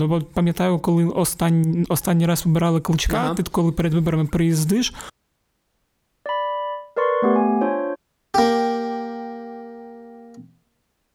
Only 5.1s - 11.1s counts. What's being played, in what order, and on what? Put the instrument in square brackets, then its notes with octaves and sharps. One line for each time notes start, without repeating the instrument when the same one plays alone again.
[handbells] D5 B5
A#4 B4 D5 C6 C#6
A3 B3 G4
G#5
D4 F4 C5 C#5
[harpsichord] A#3 G4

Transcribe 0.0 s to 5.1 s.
Бо пам'ятаю, коли останній останній раз вибирали кличка, ага. ти коли перед виборами приїздиш